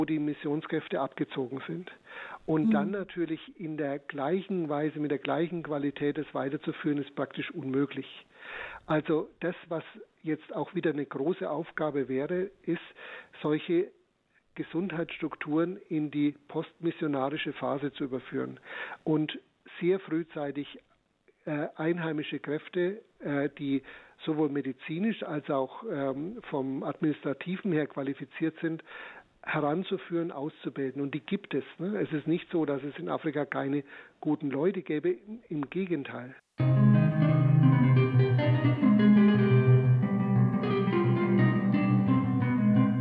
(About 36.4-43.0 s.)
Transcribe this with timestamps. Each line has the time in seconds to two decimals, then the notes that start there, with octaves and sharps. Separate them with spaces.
36.60 C3 D#4
36.77 G#3
36.94 D#3 D#4
37.12 D#3
37.22 D4
37.29 C3 D#4
37.45 D#3
37.62 C3 C4
37.72 B3
37.79 C3 C4
37.96 B2 G4
38.14 B2
38.19 G4
38.30 B2
38.39 D4
38.42 D#4
38.48 B2
38.55 D#4
38.65 B2 D4
38.82 G#3 C4
38.99 G#3 G#4
39.16 G#3 G4
39.28 G#4
39.34 B2 G4
39.51 B2
39.67 B2
39.85 B2
40.03 G3
40.20 G3
40.36 B2
40.53 G3
40.63 G#4
40.70 G3 G4
40.87 G3
40.93 F4
41.04 B2
41.16 F4
41.22 G3
41.38 B2 D#4
41.55 G3
41.73 G3 D4
41.90 B2
42.07 B2 C4
42.24 B2
42.41 B2 B3
42.58 G#3
42.76 B2 C4